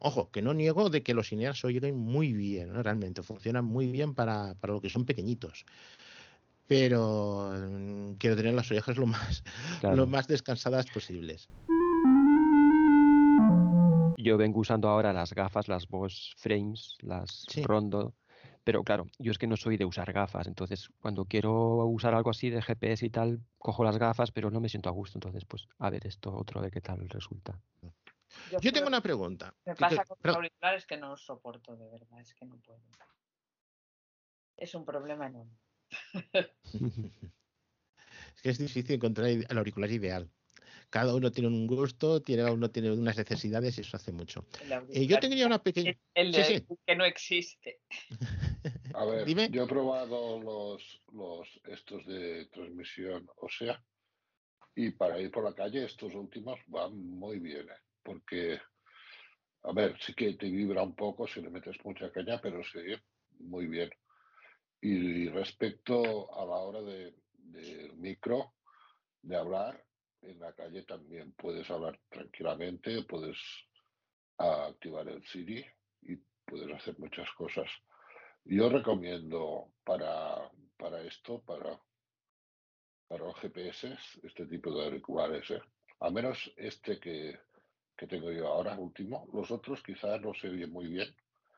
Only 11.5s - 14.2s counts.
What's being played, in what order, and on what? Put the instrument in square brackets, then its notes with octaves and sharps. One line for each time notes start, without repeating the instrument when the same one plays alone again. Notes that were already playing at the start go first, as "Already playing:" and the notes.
[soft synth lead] E4
F4
E4
C4
C#4
D4
D#4
D4
D#4
D4
A3
F3
F3
E3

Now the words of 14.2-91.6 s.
Yo vengo usando ahora las gafas, las Bosch Frames, las Sí. Rondo, pero claro, yo es que no soy de usar gafas, entonces cuando quiero usar algo así de GPS y tal, cojo las gafas, pero no me siento a gusto, entonces pues a ver esto otro, a ver qué tal resulta. Yo tengo una pregunta. Me Que- pasa con los auriculares que no soporto, de verdad, es que no puedo. Es un problema enorme. Es que es difícil encontrar el auricular ideal. Cada uno tiene un gusto, tiene, cada uno tiene unas necesidades y eso hace mucho. Eh, yo tenía una pequeña... el Sí, de- sí. que no existe. A ver, Dime. yo he probado los, los estos de transmisión ósea y para ir por la calle estos últimos van muy bien, ¿eh? porque, a ver, sí que te vibra un poco si le metes mucha caña, pero sí, muy bien. Y respecto a la hora de, del micro, de hablar, en la calle también puedes hablar tranquilamente, puedes ah, activar el Siri y puedes hacer muchas cosas. Yo recomiendo para, para esto, para, para los GPS, este tipo de auriculares. ¿eh? Al menos este que, que tengo yo ahora, último. Los otros quizás no se oyen muy bien,